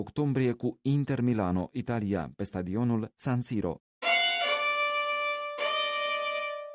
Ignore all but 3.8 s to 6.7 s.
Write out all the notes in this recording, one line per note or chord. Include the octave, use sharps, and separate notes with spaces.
F5 F#5
D5
D5 D#5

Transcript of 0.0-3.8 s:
octombrie cu Inter Milano, Italia, pe stadionul San Siro